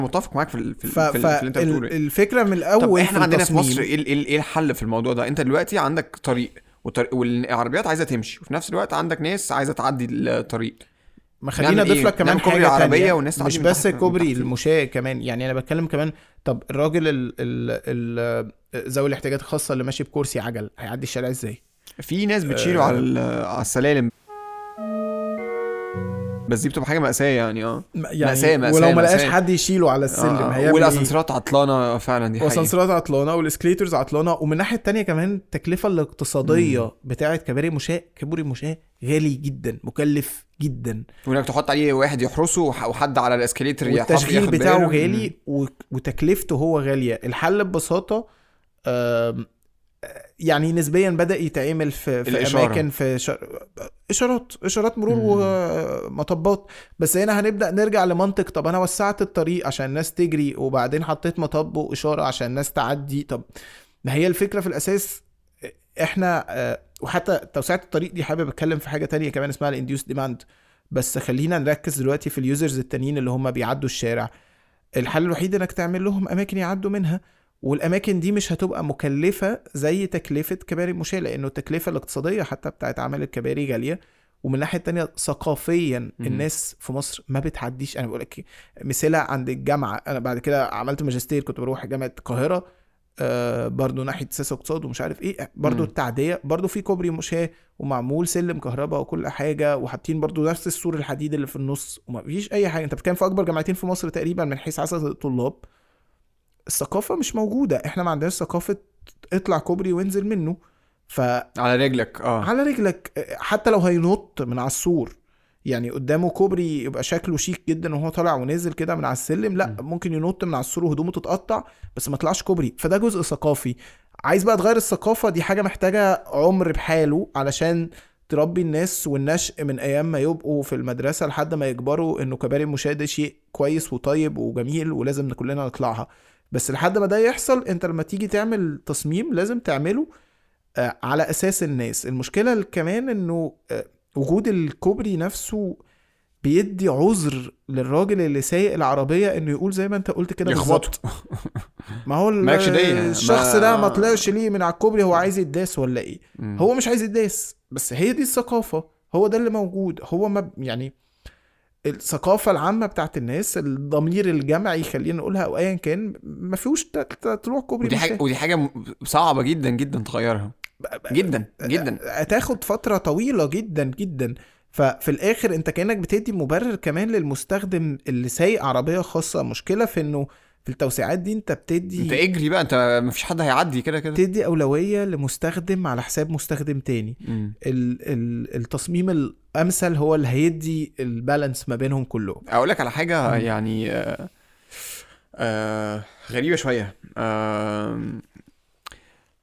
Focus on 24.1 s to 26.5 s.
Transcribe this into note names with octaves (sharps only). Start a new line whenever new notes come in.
G#4
A3 D#5
F#4 A#4 C7
G2 B2 F#3 B4